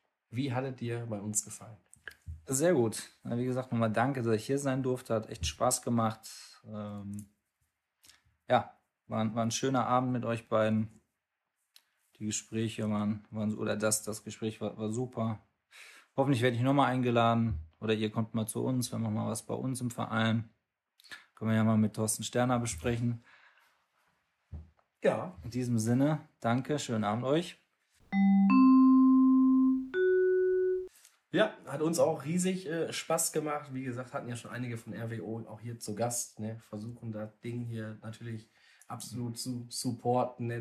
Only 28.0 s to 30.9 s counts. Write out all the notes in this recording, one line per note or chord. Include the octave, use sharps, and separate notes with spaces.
G3
C4
F#4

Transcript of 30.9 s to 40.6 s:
Ja, hat uns auch riesig äh, Spaß gemacht. Wie gesagt, hatten ja schon einige von RWO auch hier zu Gast. Ne? Versuchen das Ding hier natürlich absolut zu supporten, ne?